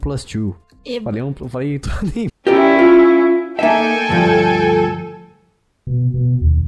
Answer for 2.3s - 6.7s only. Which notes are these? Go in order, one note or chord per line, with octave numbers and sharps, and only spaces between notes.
C#4 E4 G4 A#4 D5
F4
A#3 D#4 A4 E5 G5 G#5
D2 G2 F3
B2
B2
D#2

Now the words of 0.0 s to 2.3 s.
Plus 2. E Falei, um, falei tudo em